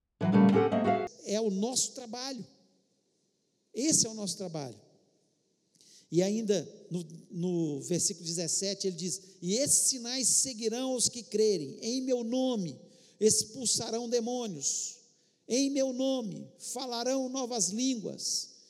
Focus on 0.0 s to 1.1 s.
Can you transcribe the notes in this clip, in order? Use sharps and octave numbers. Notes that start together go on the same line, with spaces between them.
D3 E3 F#3
A#2 C#3 G3 A3
C4 C#4 G4 A4 F#5
A3 A#3 C4 D#5 E5
F#4 G#4 E5 F5